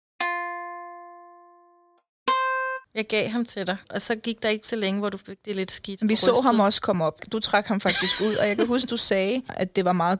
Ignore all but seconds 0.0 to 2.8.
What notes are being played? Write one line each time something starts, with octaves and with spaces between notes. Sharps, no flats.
F4
C5